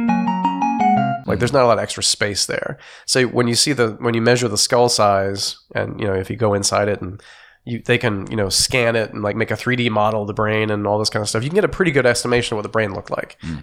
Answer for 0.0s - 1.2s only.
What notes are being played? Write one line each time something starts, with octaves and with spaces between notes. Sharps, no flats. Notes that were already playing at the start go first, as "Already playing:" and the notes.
Already playing: A#3
F#3 G#5
F#3 A#5
C#4 A#5
A#3 G#5
G#3 F#5
C3 F5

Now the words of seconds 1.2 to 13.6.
Like there's mm-hmm. not a lot of extra space there. So when you see the when you measure the skull size, and you know if you go inside it and you, they can you know scan it and like make a 3D model of the brain and all this kind of stuff. You can get a pretty good estimation of what the brain looked like, mm.